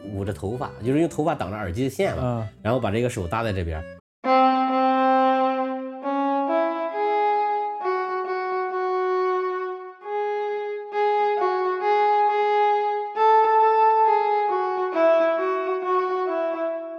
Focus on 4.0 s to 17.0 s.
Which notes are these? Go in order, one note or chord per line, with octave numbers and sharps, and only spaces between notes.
C4
C4
C#4
E4
G#4
F#4
F#4
F#4
G#4
G#4
F#4
G#4
G#4
A4
A4
G#4
F#4
E4
F#4
F#4
E4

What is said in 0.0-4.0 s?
捂着头发，就是用头发挡着耳机的线嘛，嗯。然后把这个手搭在这边，